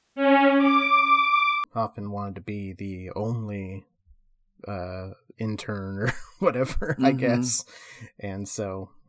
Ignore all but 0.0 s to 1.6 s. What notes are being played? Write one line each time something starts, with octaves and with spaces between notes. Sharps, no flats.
C#4
D6